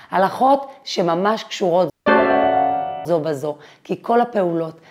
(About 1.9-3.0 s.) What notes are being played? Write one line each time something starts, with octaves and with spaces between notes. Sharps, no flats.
C#4 F#4 A4 C5 D5
E5
F#5
F#5
F5